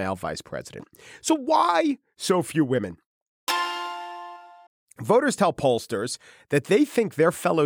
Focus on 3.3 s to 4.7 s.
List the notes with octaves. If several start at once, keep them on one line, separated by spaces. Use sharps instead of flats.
F4 A5 C6